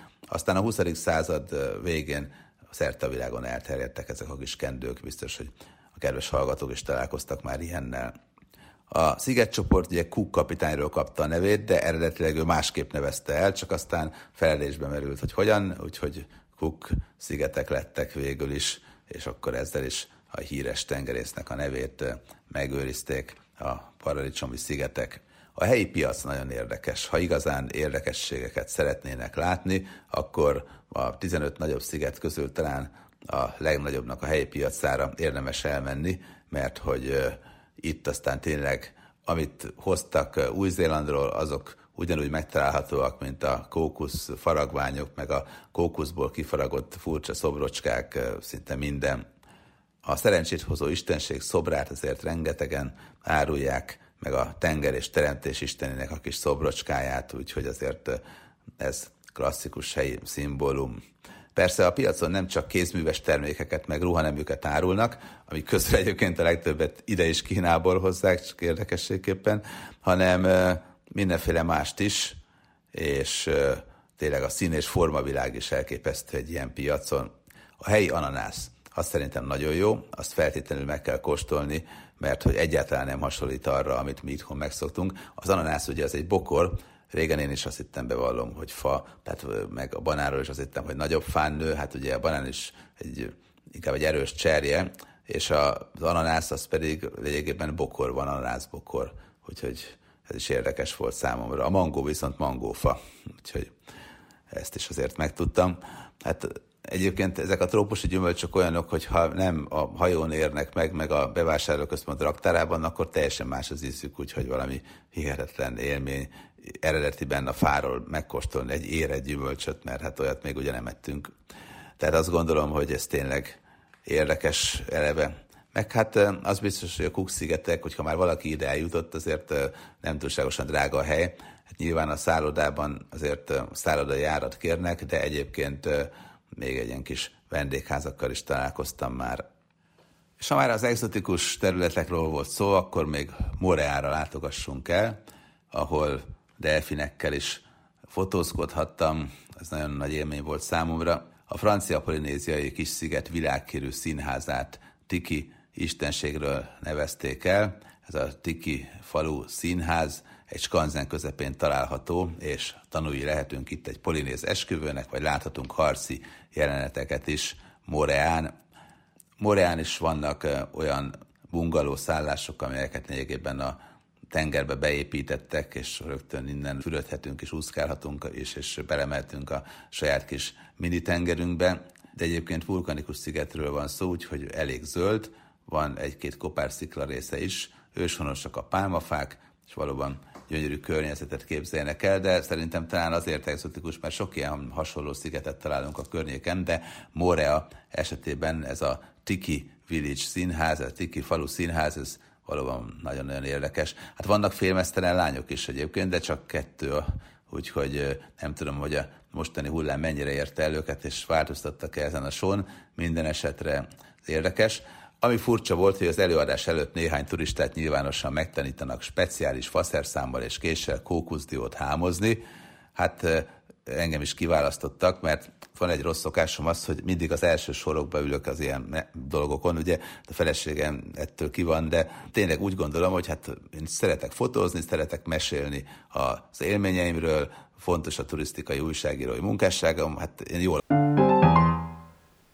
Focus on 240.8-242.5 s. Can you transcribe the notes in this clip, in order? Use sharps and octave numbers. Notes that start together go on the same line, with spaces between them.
D3 F5
G3 C4 G#5
A5
E2 G#5
C6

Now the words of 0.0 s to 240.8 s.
Aztán a 20. század végén szerte a világon elterjedtek ezek a kis kendők, biztos, hogy a kedves hallgatók is találkoztak már ilyennel. A szigetcsoport ugye Cook kapitányról kapta a nevét, de eredetileg ő másképp nevezte el, csak aztán felelésbe merült, hogy hogyan, úgyhogy Cook szigetek lettek végül is, és akkor ezzel is a híres tengerésznek a nevét megőrizték a paradicsomi szigetek. A helyi piac nagyon érdekes. Ha igazán érdekességeket szeretnének látni, akkor a 15 nagyobb sziget közül talán a legnagyobbnak a helyi piacára érdemes elmenni, mert hogy itt aztán tényleg, amit hoztak Új-Zélandról, azok ugyanúgy megtalálhatóak, mint a kókusz faragványok, meg a kókuszból kifaragott furcsa szobrocskák, szinte minden. A szerencsét hozó istenség szobrát azért rengetegen árulják, meg a tenger és teremtés istenének a kis szobrocskáját, úgyhogy azért ez klasszikus helyi szimbólum. Persze a piacon nem csak kézműves termékeket, meg ruhaneműket árulnak, amik közül egyébként a legtöbbet ide is Kínából hozzák, csak érdekességképpen, hanem mindenféle mást is, és tényleg a szín és formavilág is elképesztő egy ilyen piacon. A helyi ananász, az szerintem nagyon jó, azt feltétlenül meg kell kóstolni, mert hogy egyáltalán nem hasonlít arra, amit mi itthon megszoktunk. Az ananász ugye az egy bokor, Régen én is azt hittem, bevallom, hogy fa, tehát meg a banáról is azt hittem, hogy nagyobb fán nő, hát ugye a banán is egy, inkább egy erős cserje, és az ananász az pedig lényegében bokor van, ananászbokor, úgyhogy ez is érdekes volt számomra. A mangó viszont mangófa, úgyhogy ezt is azért megtudtam. Hát Egyébként ezek a trópusi gyümölcsök olyanok, hogy ha nem a hajón érnek meg, meg a bevásárlóközpont raktárában, akkor teljesen más az ízük, úgyhogy valami hihetetlen élmény eredetiben a fáról megkóstolni egy éred gyümölcsöt, mert hát olyat még ugye nem ettünk. Tehát azt gondolom, hogy ez tényleg érdekes eleve. Meg hát az biztos, hogy a Cook-szigetek, hogyha már valaki ide eljutott, azért nem túlságosan drága a hely. Hát nyilván a szállodában azért szállodai járat kérnek, de egyébként még egy ilyen kis vendégházakkal is találkoztam már. És ha már az exotikus területekről volt szó, akkor még Moreára látogassunk el, ahol delfinekkel is fotózkodhattam, ez nagyon nagy élmény volt számomra. A francia polinéziai kis sziget világkérű színházát Tiki istenségről nevezték el. Ez a Tiki falu színház egy skanzen közepén található, és tanulni lehetünk itt egy polinéz esküvőnek, vagy láthatunk harci jeleneteket is Moreán. Moreán is vannak olyan bungaló szállások, amelyeket lényegében a tengerbe beépítettek, és rögtön innen fürödhetünk és úszkálhatunk, és, és belemeltünk a saját kis mini tengerünkbe. De egyébként vulkanikus szigetről van szó, úgyhogy elég zöld, van egy-két kopár szikla része is, őshonosak a pálmafák, és valóban gyönyörű környezetet képzeljenek el, de szerintem talán azért egzotikus, mert sok ilyen hasonló szigetet találunk a környéken, de Morea esetében ez a Tiki Village színház, a Tiki falu színház, ez valóban nagyon-nagyon érdekes. Hát vannak félmeztelen lányok is egyébként, de csak kettő, úgyhogy nem tudom, hogy a mostani hullám mennyire érte el őket, és változtattak -e ezen a son. Minden esetre érdekes. Ami furcsa volt, hogy az előadás előtt néhány turistát nyilvánosan megtanítanak speciális faszerszámmal és késsel kókuszdiót hámozni. Hát engem is kiválasztottak, mert van egy rossz szokásom az, hogy mindig az első sorokba ülök az ilyen dolgokon, ugye a feleségem ettől ki van, de tényleg úgy gondolom, hogy hát én szeretek fotózni, szeretek mesélni az élményeimről, fontos a turisztikai újságírói munkásságom, hát én jól